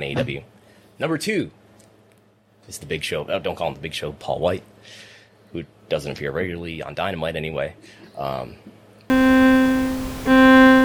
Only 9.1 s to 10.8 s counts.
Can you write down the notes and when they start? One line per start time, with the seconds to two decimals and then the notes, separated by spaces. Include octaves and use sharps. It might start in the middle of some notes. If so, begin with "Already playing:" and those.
Already playing: C4
10.27 C4